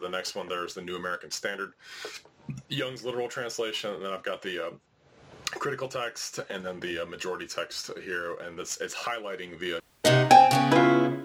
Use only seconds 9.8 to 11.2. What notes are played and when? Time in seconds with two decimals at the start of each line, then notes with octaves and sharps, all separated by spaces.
10.05 C3 D#4 D#5 F#5
10.31 C4 G5 G#5
10.51 C#3 B3 C#4
10.72 E4 F4 B4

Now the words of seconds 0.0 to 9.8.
The next one there is the New American Standard, Young's Literal Translation, and then I've got the uh, critical text and then the uh, majority text here, and it's, it's highlighting the uh,